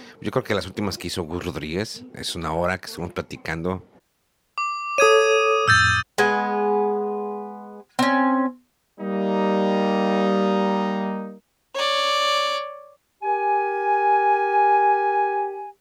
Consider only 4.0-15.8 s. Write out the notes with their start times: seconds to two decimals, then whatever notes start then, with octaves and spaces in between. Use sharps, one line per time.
4.58 D6
4.98 A4 C#5 D#6 G#6 D#7
5.68 F2 A2 E6 G6 A6
6.18 G#3 B3 G#5
7.99 C4 C#4
9.00 G3 A#3 D#4
11.74 C#5 D5
13.23 G4 A#4 G#5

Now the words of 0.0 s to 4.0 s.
yo creo que las últimas que hizo Gus Rodríguez, es una hora que estuvimos platicando